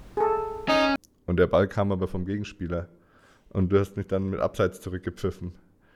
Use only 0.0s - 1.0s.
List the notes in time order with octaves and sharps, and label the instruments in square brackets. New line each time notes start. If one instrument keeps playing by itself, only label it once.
[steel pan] G#4 A4
[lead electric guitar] C#4 [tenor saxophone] D#4